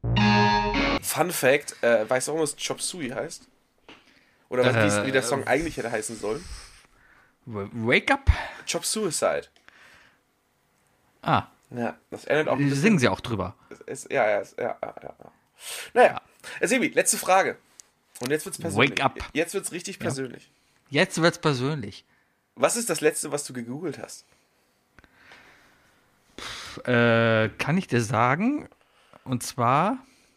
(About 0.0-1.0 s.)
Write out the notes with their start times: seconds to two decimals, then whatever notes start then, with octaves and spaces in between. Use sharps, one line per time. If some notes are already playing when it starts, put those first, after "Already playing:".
0.04 A#1 A#2
0.17 G#3 G#5 A#5
0.53 F1
0.75 D#2 C#3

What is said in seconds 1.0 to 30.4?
Fun Fact, äh, weißt du, warum es Chop Suey heißt? Oder was, Äh, wie, der Song eigentlich hätte heißen sollen? Wake up? Chop Suicide. Ah, Ja, das ändert auch singen sie auch drüber. Ist, ja, ja, ja, ja, ja. ja. Naja, Herr Sebi, letzte Frage. Und jetzt wird's persönlich. Wake up. Jetzt wird's richtig persönlich. Jetzt wird's persönlich. Was ist das letzte, was du gegoogelt hast? Äh, kann ich dir sagen? Und zwar